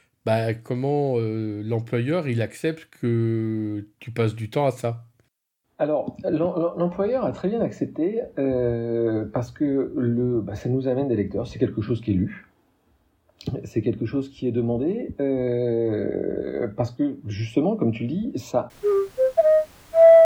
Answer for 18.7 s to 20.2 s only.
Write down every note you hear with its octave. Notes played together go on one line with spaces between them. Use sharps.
G#4
G4
C5
E5
D#5
E5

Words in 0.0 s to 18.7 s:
bah, comment l'employeur il accepte que tu passes du temps à ça? Alors, l'employeur a très bien accepté parce que bah, ça nous amène des lecteurs, c'est quelque chose qui est lu c'est quelque chose qui est demandé euh, parce que justement, comme tu le dis, ça